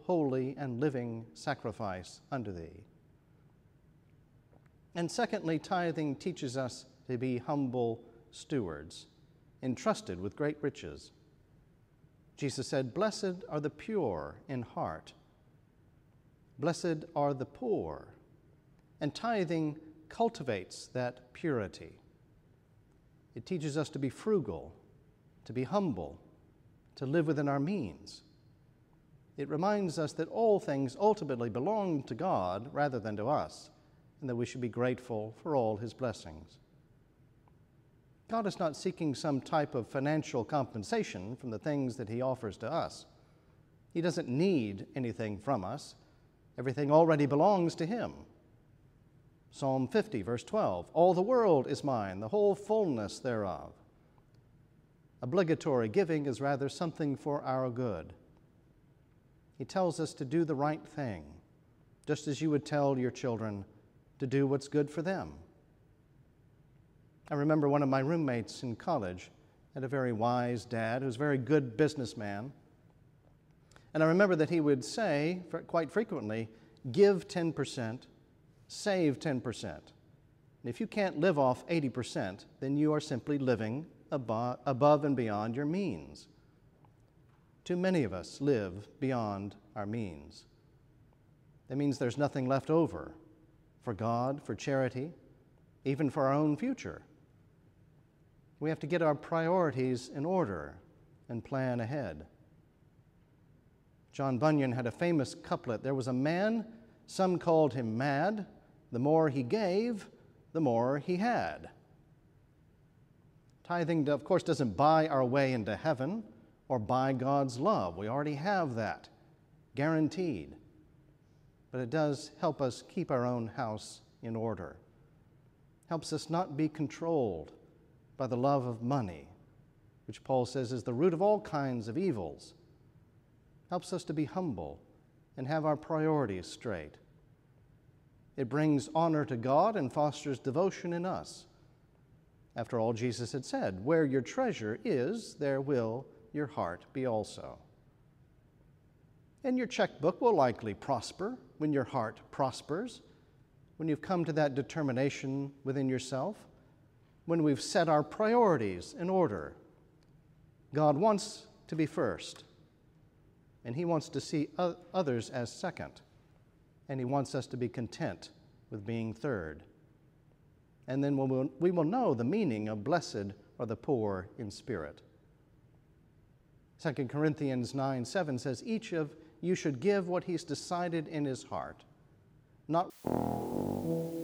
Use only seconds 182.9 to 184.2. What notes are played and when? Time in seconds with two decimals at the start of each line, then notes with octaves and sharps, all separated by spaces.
183.04 E1
183.51 G1
183.83 E3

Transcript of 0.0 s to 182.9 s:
holy, and living sacrifice unto Thee. And secondly, tithing teaches us to be humble stewards, entrusted with great riches. Jesus said, Blessed are the pure in heart, blessed are the poor. And tithing cultivates that purity. It teaches us to be frugal, to be humble, to live within our means. It reminds us that all things ultimately belong to God rather than to us and that we should be grateful for all his blessings. God is not seeking some type of financial compensation from the things that he offers to us. He doesn't need anything from us, everything already belongs to him. Psalm 50, verse 12 All the world is mine, the whole fullness thereof. Obligatory giving is rather something for our good. He tells us to do the right thing, just as you would tell your children, to do what's good for them. I remember one of my roommates in college had a very wise dad who was a very good businessman. And I remember that he would say quite frequently, give 10%, save 10%. And if you can't live off 80%, then you are simply living above, above and beyond your means. Too many of us live beyond our means. That means there's nothing left over for God, for charity, even for our own future. We have to get our priorities in order and plan ahead. John Bunyan had a famous couplet There was a man, some called him mad. The more he gave, the more he had. Tithing, of course, doesn't buy our way into heaven or buy God's love. We already have that, guaranteed. But it does help us keep our own house in order, helps us not be controlled by the love of money, which Paul says is the root of all kinds of evils, helps us to be humble and have our priorities straight. It brings honor to God and fosters devotion in us after all, Jesus had said, Where your treasure is, there will your heart be also. And your checkbook will likely prosper when your heart prospers, when you've come to that determination within yourself, when we've set our priorities in order. God wants to be first, and He wants to see others as second, and He wants us to be content with being third and then we will, know the meaning of blessed are the poor in spirit. 2 Corinthians 9 7 says, Each of you should give what he's decided in his heart, not